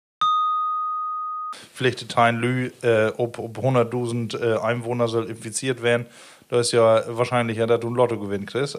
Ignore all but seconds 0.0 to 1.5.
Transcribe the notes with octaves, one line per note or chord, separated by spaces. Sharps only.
D#6